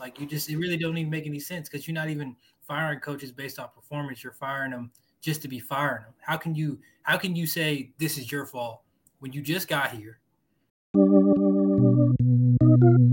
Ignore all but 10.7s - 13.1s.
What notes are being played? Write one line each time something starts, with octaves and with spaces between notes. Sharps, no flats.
G3 D4
G3
B2
B2
B2 D#4
F4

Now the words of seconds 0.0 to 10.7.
Like you just it really don't even make any sense because you're not even firing coaches based off performance. You're firing them just to be firing them. How can you how can you say this is your fault when you just got here?